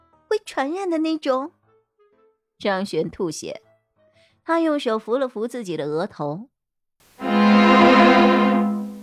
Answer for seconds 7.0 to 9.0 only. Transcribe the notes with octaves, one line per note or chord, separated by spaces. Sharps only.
G#3 B3 C4 F4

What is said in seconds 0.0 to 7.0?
会传染的那种。张璇吐血，他用手扶了扶自己的额头。